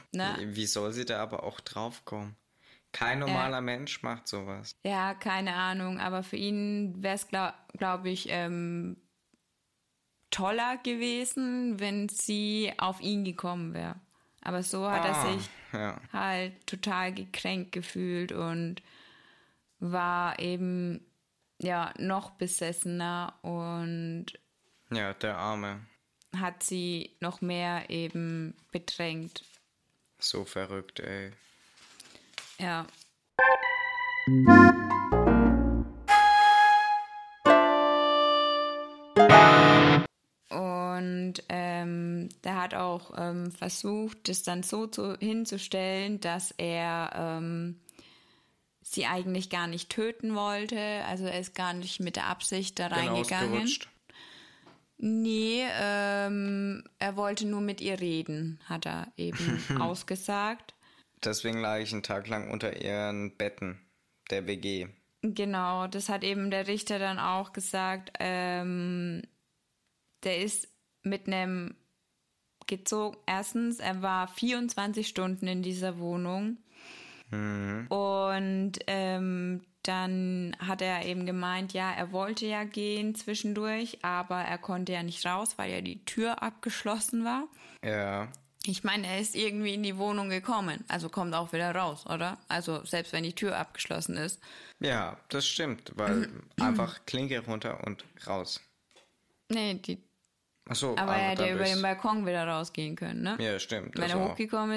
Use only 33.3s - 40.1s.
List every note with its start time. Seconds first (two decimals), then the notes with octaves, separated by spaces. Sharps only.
33.39 C5 G5 A5
33.63 B5
34.27 C3
34.47 G2 A#3 C4 D#4 F4
34.90 B5 C6
35.12 A#1 G#4
35.27 C2 A#3
35.45 C#4
36.09 G#5
37.46 D4 F4 C5 D5 E5
39.16 G#3 D#4 G#4 F5
39.30 D3 E3 D4 F#4 D#5 E5 F#5 G#5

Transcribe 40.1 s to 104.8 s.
Und ähm, der hat auch ähm, versucht, das dann so zu, hinzustellen, dass er ähm, sie eigentlich gar nicht töten wollte. Also er ist gar nicht mit der Absicht da Bin reingegangen. Nee, ähm, er wollte nur mit ihr reden, hat er eben ausgesagt. Deswegen lag ich einen Tag lang unter ihren Betten der WG. Genau, das hat eben der Richter dann auch gesagt. Ähm, der ist mit einem gezogen. Erstens, er war 24 Stunden in dieser Wohnung. Und ähm, dann hat er eben gemeint, ja, er wollte ja gehen zwischendurch, aber er konnte ja nicht raus, weil ja die Tür abgeschlossen war. Ja. Ich meine, er ist irgendwie in die Wohnung gekommen, also kommt auch wieder raus, oder? Also selbst wenn die Tür abgeschlossen ist. Ja, das stimmt, weil einfach Klinke runter und raus. Nee, die Achso, Aber er hätte dann ja über den Balkon wieder rausgehen können, ne? Ja, stimmt. Wenn er auch. hochgekommen